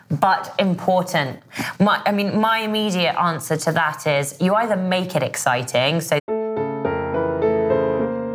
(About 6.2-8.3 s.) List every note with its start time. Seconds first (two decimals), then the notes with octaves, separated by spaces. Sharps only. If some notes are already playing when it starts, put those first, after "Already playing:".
6.28 A3 A4
6.57 C#3 A4
6.85 F2 A#4
7.13 E3 B4
7.42 A3 A4
7.70 C#3 C5
7.99 A#3